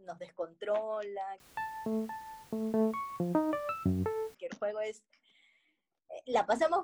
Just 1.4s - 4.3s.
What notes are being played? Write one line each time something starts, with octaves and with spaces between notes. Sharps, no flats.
A5
A3
A5
A3
A3
C#6
F3
D#4
D5
E6
F#2
A4